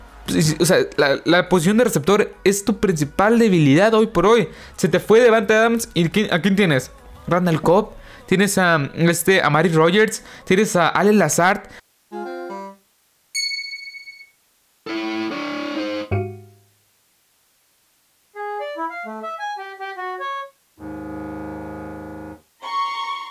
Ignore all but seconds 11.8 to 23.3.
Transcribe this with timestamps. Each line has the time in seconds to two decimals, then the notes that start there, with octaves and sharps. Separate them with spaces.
12.12 G#3 F4
12.25 C4
12.50 G3
13.35 C#7
14.87 E4 A4
15.31 D4 C#5
15.76 D#4 C5
16.11 G#2 F#4 G4 F5 C#7 D#7
18.35 G#4
18.60 D5
18.77 E4
18.90 F5
19.05 A3
19.23 E5
19.39 G#5
19.58 G4
19.80 G4
19.97 F#4
20.20 C#5
20.78 D#2 G#2
22.63 A#5 C6 C#6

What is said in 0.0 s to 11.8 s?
Pues, o sea, la, posición de receptor es tu principal debilidad hoy por hoy. Se te fue Devante Adams y ¿a quién tienes? Randall Cobb, tienes a este a Mary Rogers, tienes a Allen Lazard,